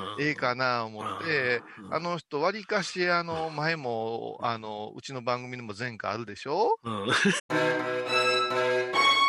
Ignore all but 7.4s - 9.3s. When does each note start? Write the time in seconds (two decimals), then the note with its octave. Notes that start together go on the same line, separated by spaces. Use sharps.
7.50 B2 D#3
7.79 B2
8.07 B2 E6
8.50 B2
8.93 A2 C#6